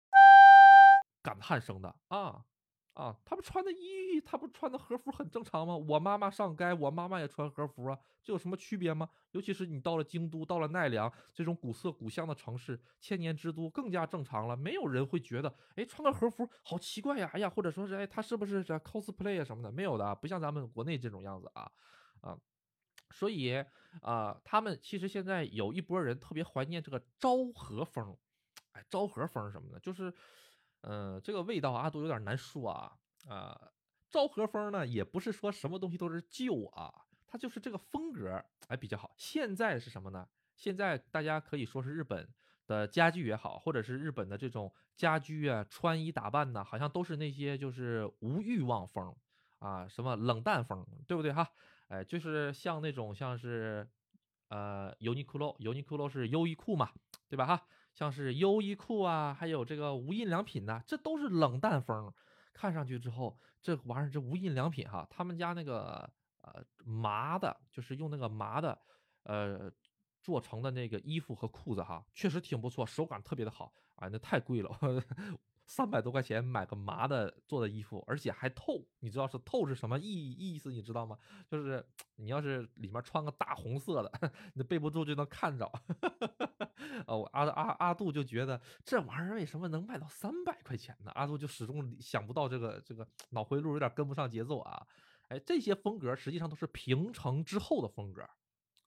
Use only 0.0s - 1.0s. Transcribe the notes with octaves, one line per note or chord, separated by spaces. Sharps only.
G5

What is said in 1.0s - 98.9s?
感叹声的啊。啊，他们穿的衣，他不穿的和服很正常吗？我妈妈上街，我妈妈也穿和服啊，这有什么区别吗？尤其是你到了京都，到了奈良这种古色古香的城市，千年之都，更加正常了。没有人会觉得，哎，穿个和服好奇怪呀，哎呀，或者说是，哎，他是不是这 cosplay 啊什么的？没有的，不像咱们国内这种样子啊，啊，所以啊，他们其实现在有一波人特别怀念这个昭和风，哎，昭和风什么的，就是。嗯，这个味道阿杜有点难说啊啊！昭和风呢，也不是说什么东西都是旧啊，它就是这个风格哎比较好。现在是什么呢？现在大家可以说是日本的家具也好，或者是日本的这种家居啊、穿衣打扮呢，好像都是那些就是无欲望风啊，什么冷淡风，对不对哈？哎，就是像那种像是呃优衣库，优衣库是优衣库嘛，对吧哈？像是优衣库啊，还有这个无印良品呐，这都是冷淡风。看上去之后，这玩意儿这无印良品哈，他们家那个呃麻的，就是用那个麻的呃做成的那个衣服和裤子哈，确实挺不错，手感特别的好啊。那太贵了。三百多块钱买个麻的做的衣服，而且还透，你知道是透是什么意意思？你知道吗？就是你要是里面穿个大红色的，你背不住就能看着。哦，阿阿阿杜就觉得这玩意儿为什么能卖到三百块钱呢？阿杜就始终想不到这个这个脑回路有点跟不上节奏啊！哎，这些风格实际上都是平成之后的风格。